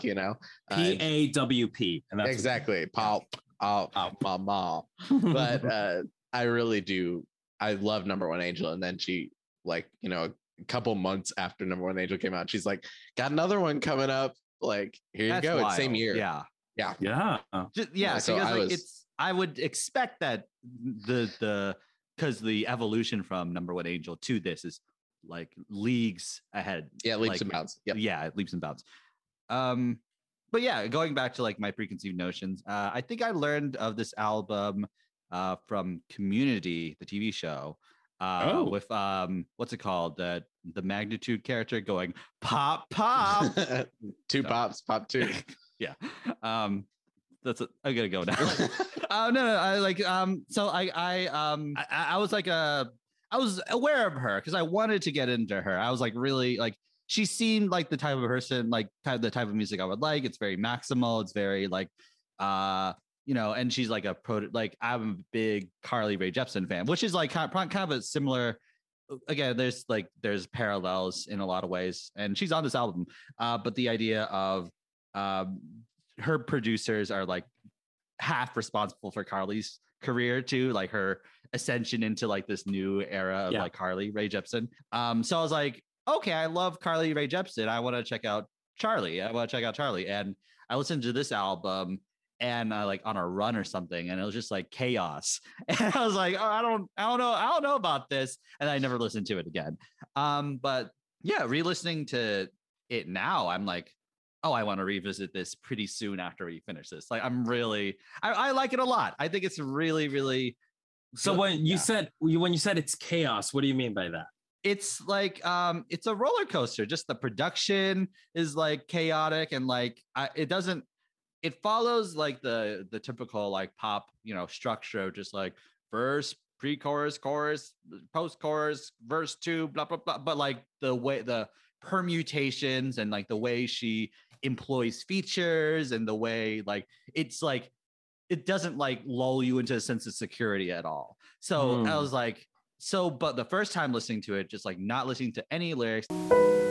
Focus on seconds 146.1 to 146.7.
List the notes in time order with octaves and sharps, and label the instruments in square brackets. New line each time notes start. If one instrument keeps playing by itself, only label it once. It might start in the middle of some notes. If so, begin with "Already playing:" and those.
Already playing: [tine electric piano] F3 D#4 F#4
[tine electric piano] G#3 [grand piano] B4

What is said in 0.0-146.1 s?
you know. Uh, p-a-w-p and that's exactly pop, pop, pop, pop, pop but uh I really do. I love Number One Angel, and then she like you know a couple months after Number One Angel came out, she's like, got another one coming up. Like here you That's go, it's same year. yeah yeah Just, Yeah, yeah, so because I like, was- it's I would expect that the the because the evolution from number one angel to this is like leagues ahead. yeah, leaps like, and bounds. Yep. Yeah, leaps and bounds. Um, but yeah, going back to like my preconceived notions, uh, I think I learned of this album uh, from Community, the TV show. Uh, Oh. with um, what's it called? The the magnitude character going pop pop. two So- pops, pop two. yeah. Um, that's a, I gotta go now. uh, no, no, I like um. So I, I, um, I, I was like a, I was aware of her because I wanted to get into her. I was like really like she seemed like the type of person, like type the type of music I would like. It's very maximal. It's very like, uh, you know, and she's like a pro. Like I'm a big Carly Rae Jepsen fan, which is like kind of, kind of a similar again, there's like there's parallels in a lot of ways, and she's on this album. Uh, but the idea of um, her producers are like half responsible for Carly's career too, like her ascension into like this new era of Yeah. like Carly Rae Jepsen. Um, so I was like, okay, I love Carly Rae Jepsen. I want to check out Charlie. I want to check out Charlie. And I listened to this album and uh, like on a run or something, and it was just like chaos. And I was like, oh, I don't, I don't know, I don't know about this. And I never listened to it again. Um, but yeah, re-listening to it now, I'm like, oh, I want to revisit this pretty soon after we finish this. Like, I'm really, I, I like it a lot. I think it's really, really. So good. when you Yeah. said when you said it's chaos, what do you mean by that? it's like um it's a roller coaster just the production is like chaotic and like I, it doesn't it follows like the the typical like pop you know structure of just like verse pre-chorus chorus post-chorus verse two blah blah blah but like the way the permutations and like the way she employs features and the way like it's like it doesn't like lull you into a sense of security at all so Hmm. i was like so but the first time listening to it just like not listening to any lyrics